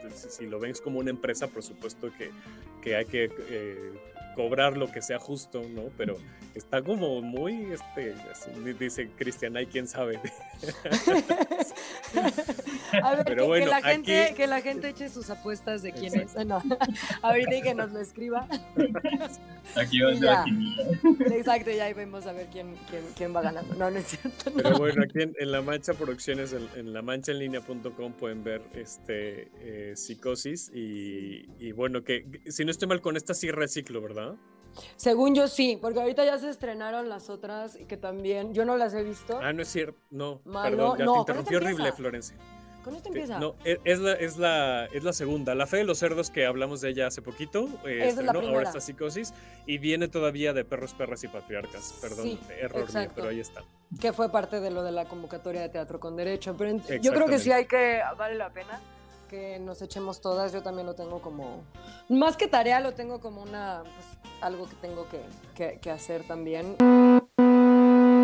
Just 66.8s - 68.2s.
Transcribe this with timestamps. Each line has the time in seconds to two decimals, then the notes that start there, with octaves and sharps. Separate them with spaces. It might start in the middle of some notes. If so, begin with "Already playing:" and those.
Already playing: B3
67.39 B3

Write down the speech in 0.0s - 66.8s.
si, lo ves como una empresa, por supuesto que, que hay que eh, cobrar lo que sea justo, ¿no? Pero está como muy, este, dice Cristian, hay quien sabe. A ver, Pero que, bueno, que, la gente, que la gente eche sus apuestas de quién es. No, ahorita que nos lo escriba. Aquí va a Exacto, y ahí vemos a ver quién, quién, quién va ganando. No, no es cierto. Pero bueno, aquí en, La Mancha Producciones, en, en la manchaenlinea.com pueden ver este eh, Psicosis y, y bueno, que si no estoy mal con esta sí reciclo, ¿verdad? Según yo sí, porque ahorita ya se estrenaron las otras y que también yo no las he visto. Ah, no es cierto, no, perdón, ya te interrumpí horrible, Florencia. ¿Con esto empieza? No, e, es la, es, la, es la segunda. La fe de los cerdos que hablamos de ella hace poquito. Eh, es la ahora está psicosis. Y viene todavía de perros, perras y patriarcas. Perdón, error mío, pero ahí está. Que fue parte de lo de la convocatoria de teatro con derecho. Pero yo creo que sí hay que, vale la pena que nos echemos todas. Yo también lo tengo como, más que tarea, lo tengo como una, pues, algo que tengo que, que, hacer también.